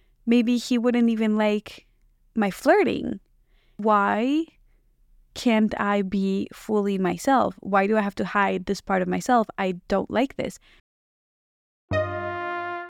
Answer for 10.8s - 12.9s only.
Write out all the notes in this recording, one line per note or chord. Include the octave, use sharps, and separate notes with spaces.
G2 F4 D#5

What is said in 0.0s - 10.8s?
Maybe he wouldn't even like my flirting. Why can't I be fully myself? Why do I have to hide this part of myself? I don't like this.